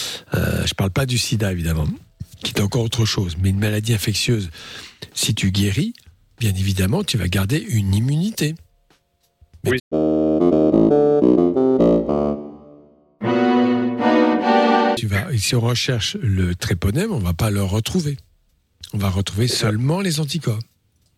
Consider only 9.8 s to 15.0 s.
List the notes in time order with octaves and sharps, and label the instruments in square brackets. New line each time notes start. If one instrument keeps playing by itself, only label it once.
[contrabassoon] D#2
F2
D#2
A1
D3
B1
F2
C3
A#1
D2
[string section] A#2 B3 F#4
A#3 B3 D4 D#4 F#4 B4
G#3 A#3 B3 D4 F#4 G4